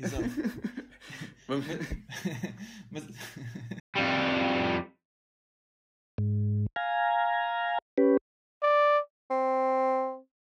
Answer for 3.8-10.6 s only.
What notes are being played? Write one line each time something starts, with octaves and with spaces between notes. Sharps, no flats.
F2 G3
G#2
F5 G#5 A#5
C#4 G4 B4
D5
C4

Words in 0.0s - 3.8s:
Exato. Vamos... mas,